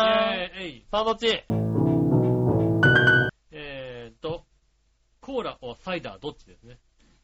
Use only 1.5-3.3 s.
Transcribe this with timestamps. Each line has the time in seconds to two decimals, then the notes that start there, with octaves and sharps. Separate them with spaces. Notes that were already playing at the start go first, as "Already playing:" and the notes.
Already playing: A1 A2 E3
1.74 D2 C3 E3
2.11 B1 B2
2.46 A1 A2 E3
2.83 C2 B2 F#6
2.95 G6
3.07 F#6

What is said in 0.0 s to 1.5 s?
えー、えい。さあどっち？